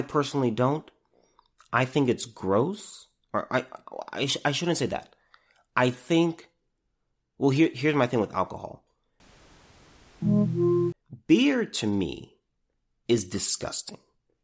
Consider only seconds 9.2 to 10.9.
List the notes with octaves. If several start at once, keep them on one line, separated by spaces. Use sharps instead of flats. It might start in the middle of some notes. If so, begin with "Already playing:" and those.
B2 E3 G#3
F4